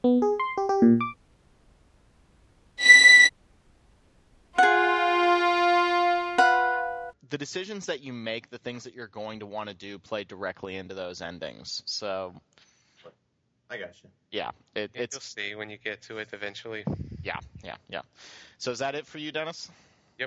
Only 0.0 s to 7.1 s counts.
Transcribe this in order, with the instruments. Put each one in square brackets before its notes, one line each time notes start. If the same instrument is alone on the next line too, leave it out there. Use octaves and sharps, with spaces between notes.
[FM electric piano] B3
G#4
C6
G4
G4
A#2
D6
[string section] B6
[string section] F4 [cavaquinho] G#4 F#5
[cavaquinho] B4 F5 F#5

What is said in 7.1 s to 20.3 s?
the decisions that you make, the things that you're going to want to do, play directly into those endings. So I got you. yeah, it, You'll see when you get to it eventually. yeah, yeah, yeah. So is that it for you, Dennis?